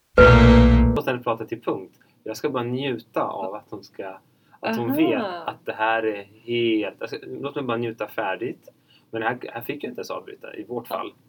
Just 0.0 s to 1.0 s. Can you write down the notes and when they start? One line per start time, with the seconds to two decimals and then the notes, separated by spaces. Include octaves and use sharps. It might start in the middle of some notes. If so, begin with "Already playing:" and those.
0.18 B1 E2 A#2 A3 A#3 B4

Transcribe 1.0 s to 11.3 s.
låta henne prata till punkt. Jag ska bara njuta av att hon ska att hon Aha. vet att det här är helt... Alltså, låt mig bara njuta färdigt. Men här, här fick jag inte ens avbryta i vårt fall.